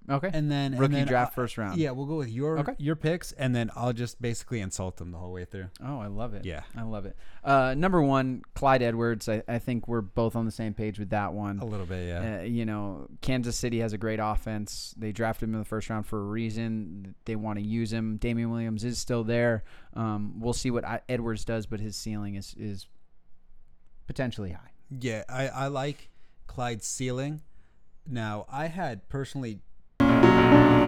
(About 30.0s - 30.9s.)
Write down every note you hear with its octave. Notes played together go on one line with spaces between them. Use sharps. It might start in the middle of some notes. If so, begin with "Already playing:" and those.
Already playing: A#2 C#4
B1
F#3
B1
A#2 D4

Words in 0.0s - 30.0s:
Okay. and then and Rookie then, draft uh, first round. Yeah, we'll go with your Okay. your picks, and then I'll just basically insult them the whole way through. Oh, I love it. Yeah. I love it. Uh, number one, Clyde Edwards. I, I think we're both on the same page with that one. A little bit, yeah. Uh, you know, Kansas City has a great offense. They drafted him in the first round for a reason. They want to use him. Damien Williams is still there. Um, we'll see what I, Edwards does, but his ceiling is is potentially high. Yeah, I, I like Clyde's ceiling. Now, I had personally